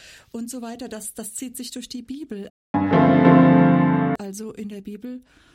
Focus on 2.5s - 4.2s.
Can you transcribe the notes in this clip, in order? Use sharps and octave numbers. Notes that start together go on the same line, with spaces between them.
G2 G#5
D3 F3 A3 C4
G2
D3 F3 A3 C4